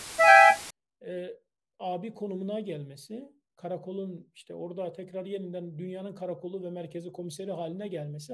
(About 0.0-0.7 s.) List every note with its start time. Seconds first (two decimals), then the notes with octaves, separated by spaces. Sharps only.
0.20 E5
0.24 G#5
0.28 G5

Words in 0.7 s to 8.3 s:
e, abi konumuna gelmesi karakolun işte orada tekrar yeniden dünyanın karakolu ve merkezi komiseri haline gelmesi